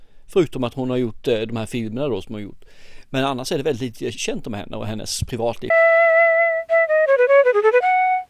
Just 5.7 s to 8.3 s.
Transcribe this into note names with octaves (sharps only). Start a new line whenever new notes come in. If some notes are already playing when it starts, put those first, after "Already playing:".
Already playing: E5
E5
D#5
C#5
B4
C#5
B4
G#4
A4
B4
F#5